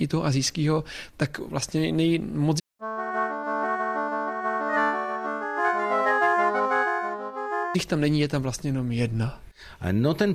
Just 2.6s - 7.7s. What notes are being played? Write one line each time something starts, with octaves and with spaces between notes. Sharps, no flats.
A3
F#4
A3
D4
A3
F#4
A3
D4
A3
F#4
A3
D4
D#5
A3 D5
F#4
A3
D4
G#4
F4
F#5
G#3
F5
C4 E5
G#4 D#5
F4 F5
G#3 F5
C4 F#5
G#4 F#5
F4
G#3
C4
G#4
F4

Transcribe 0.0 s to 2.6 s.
i toho azijského, tak vlastně nej, moc